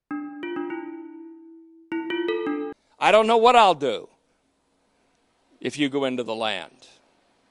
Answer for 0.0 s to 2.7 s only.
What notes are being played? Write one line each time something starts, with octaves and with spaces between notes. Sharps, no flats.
D4
F4
D4
E4
E4
F4
A4
D4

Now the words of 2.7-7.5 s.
I don't know what I'll do if you go into the land.